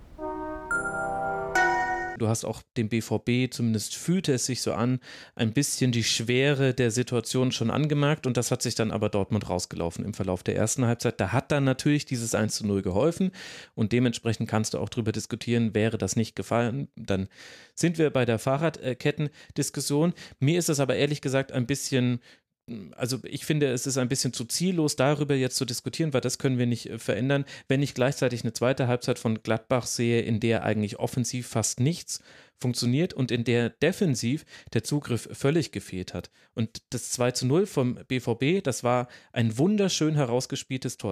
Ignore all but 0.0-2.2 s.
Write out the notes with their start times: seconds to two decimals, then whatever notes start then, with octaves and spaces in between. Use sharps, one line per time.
0.19 D#4 F#4
0.71 C3 E3 G3 F6
1.55 F4 F#5 A#6